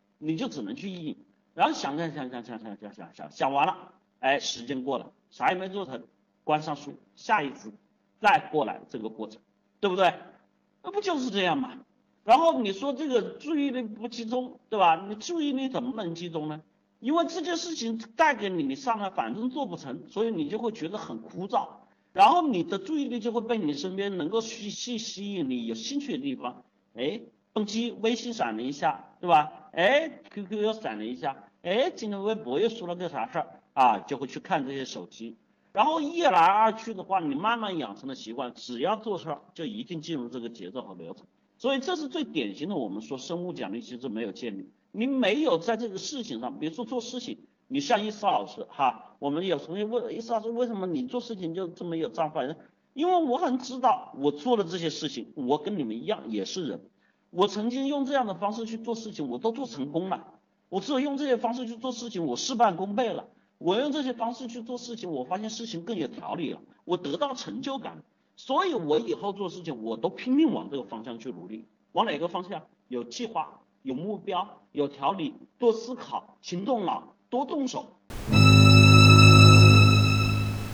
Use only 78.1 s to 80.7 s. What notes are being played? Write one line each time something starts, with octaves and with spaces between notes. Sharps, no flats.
G#1 E6